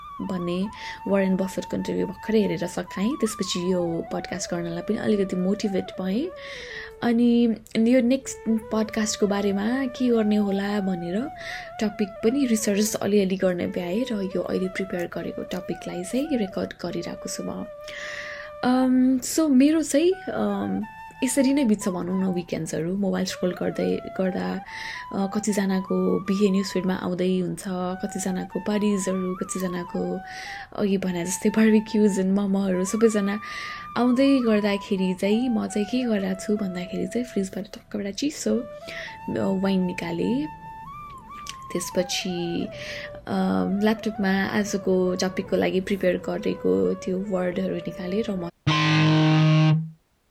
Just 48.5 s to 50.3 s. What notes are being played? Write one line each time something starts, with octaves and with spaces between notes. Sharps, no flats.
D#3 C6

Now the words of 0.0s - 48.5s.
भन्ने वारेन बफेटको इन्टरभ्यू भर्खरै हेरेर सकाएँ त्यसपछि यो पडकास्ट गर्नलाई पनि अलिकति मोटिभेट भएँ। अनि यो नेक्स्ट पडकास्टको बारेमा के गर्ने होला भनेर टपिक पनि रिसर्च अलिअलि गर्ने भ्याएँ र यो अहिले प्रिपेयर गरेको टपिकलाई चाहिँ रेकर्ड गरिरहेको छु म। सो मेरो चाहिँ यसरी नै बित्छ भनौँ न विकेन्ड्सहरू मोबाइल स्क्रोल गर्दै गर्दा कतिजनाको बिहे न्युज फिडमा आउँदै हुन्छ कतिजनाको पार्टिजहरू कतिजनाको अघि भने जस्तै बार्बिक्युज मोमोहरू सबैजना आउँदै गर्दाखेरि चाहिँ म चाहिँ के गरिरहेको छु भन्दाखेरि चाहिँ फ्रिजबाट टक्कबाट चिसो वाइन निकालेँ। त्यसपछि ल्यापटपमा आजको टपिकको लागि प्रिपेयर गरेको त्यो वर्डहरू निकालेँ र म